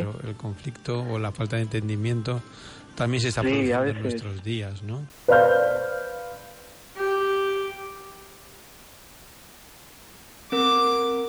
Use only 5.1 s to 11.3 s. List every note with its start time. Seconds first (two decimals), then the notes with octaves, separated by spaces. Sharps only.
5.28 B4 C5 D5 F5 F6 G6
6.97 G4
10.52 C4 A#4 D6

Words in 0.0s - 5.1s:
Pero el conflicto o la falta de entendimiento También se está produciendo en nuestros días, ¿no?